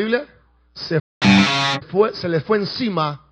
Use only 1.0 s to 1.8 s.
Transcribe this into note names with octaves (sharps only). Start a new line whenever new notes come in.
G2 B2
C3
C#3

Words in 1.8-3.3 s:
fue, se le fue encima